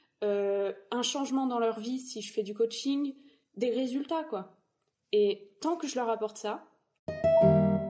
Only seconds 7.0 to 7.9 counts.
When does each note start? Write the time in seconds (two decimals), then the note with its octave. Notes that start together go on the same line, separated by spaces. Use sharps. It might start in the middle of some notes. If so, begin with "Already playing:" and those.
7.08 D#5
7.24 E5
7.40 F#2 D#3 G3 A#3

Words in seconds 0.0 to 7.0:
euh, un changement dans leur vie, si je fais du coaching, des résultats, quoi. Et tant que je leur apporte ça,